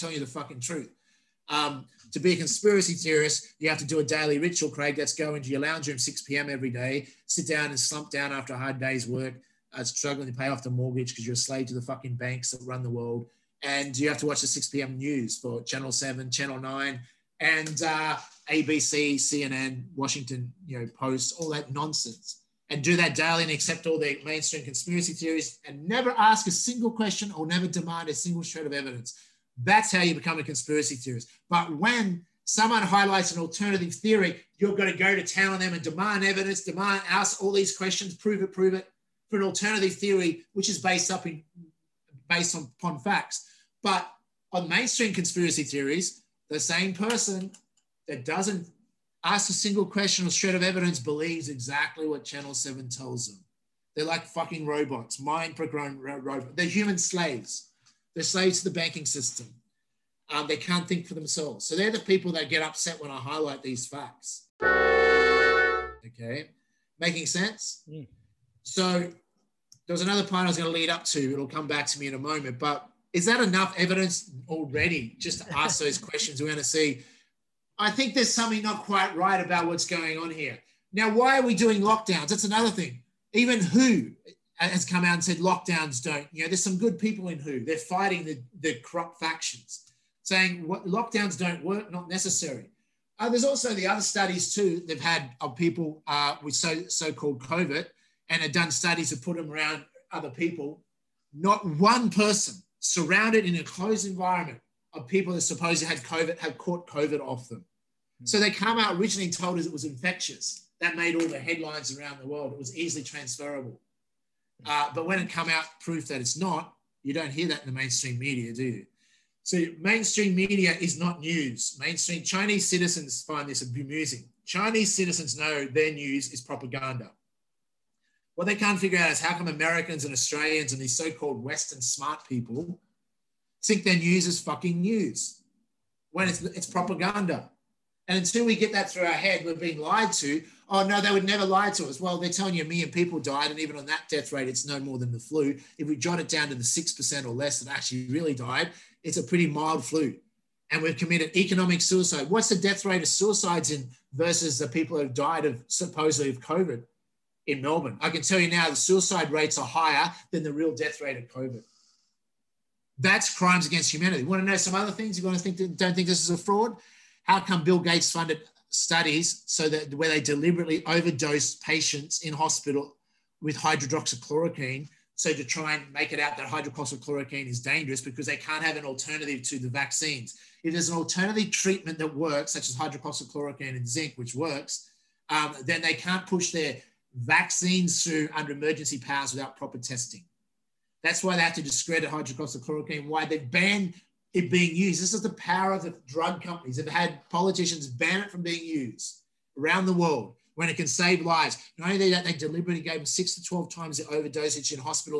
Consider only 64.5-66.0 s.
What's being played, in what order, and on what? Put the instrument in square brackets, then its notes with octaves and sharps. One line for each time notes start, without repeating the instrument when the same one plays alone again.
[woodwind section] C2 F#4 [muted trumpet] A4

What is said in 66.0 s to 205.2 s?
Okay. Making sense? Mm. So there was another point I was going to lead up to. It'll come back to me in a moment. But is that enough evidence already just to ask those questions? We're going to see. I think there's something not quite right about what's going on here. Now, why are we doing lockdowns? That's another thing. Even WHO has come out and said lockdowns don't. You know, there's some good people in WHO. They're fighting the, the corrupt factions, saying what, lockdowns don't work, not necessary. Uh, there's also the other studies too. They've had of people uh, with so so-called COVID, and have done studies to put them around other people. Not one person surrounded in a closed environment of people that supposedly had COVID have caught COVID off them. So they come out originally told us it was infectious. That made all the headlines around the world. It was easily transferable. Uh, but when it come out proof that it's not, you don't hear that in the mainstream media, do you? So mainstream media is not news. Mainstream Chinese citizens find this amusing. Chinese citizens know their news is propaganda. What they can't figure out is how come Americans and Australians and these so-called Western smart people think their news is fucking news when it's, it's propaganda. And until we get that through our head, we're being lied to. Oh, no, they would never lie to us. Well, they're telling you a million people died. And even on that death rate, it's no more than the flu. If we jot it down to the 6% or less that actually really died, it's a pretty mild flu. And we've committed economic suicide. What's the death rate of suicides in versus the people who have died of supposedly of COVID in Melbourne? I can tell you now the suicide rates are higher than the real death rate of COVID. That's crimes against humanity. You want to know some other things? You want to think don't think this is a fraud? How come Bill Gates funded studies so that where they deliberately overdosed patients in hospital with hydroxychloroquine so to try and make it out that hydroxychloroquine is dangerous because they can't have an alternative to the vaccines. If there's an alternative treatment that works, such as hydroxychloroquine and zinc, which works, um, then they can't push their vaccines through under emergency powers without proper testing. That's why they have to discredit hydroxychloroquine, why they've banned it being used. This is the power of the drug companies. They've had politicians ban it from being used around the world when it can save lives. Not only that, they deliberately gave them six to 12 times the overdosage in hospital